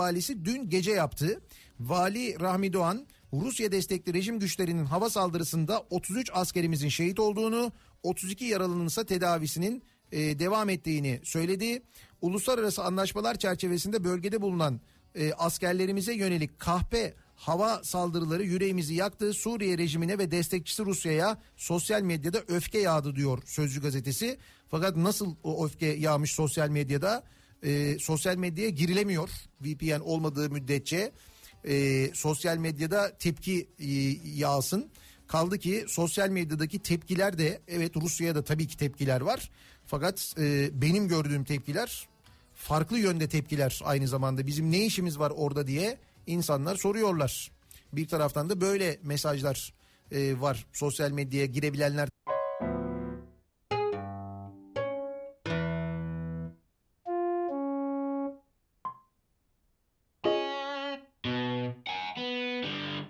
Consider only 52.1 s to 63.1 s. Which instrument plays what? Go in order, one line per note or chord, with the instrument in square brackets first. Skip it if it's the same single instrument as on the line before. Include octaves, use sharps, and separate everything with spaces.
[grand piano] C#5 D#5 F#5 B5 C6
D2 A2 F3 B3 E5
[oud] G#4
G2
C#4
E2 E3
[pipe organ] F4
C#4
[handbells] C6
[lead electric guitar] C#4 [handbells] F4 G#4 D#5
[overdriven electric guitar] B2
F#5 G#5
B3
D3 G3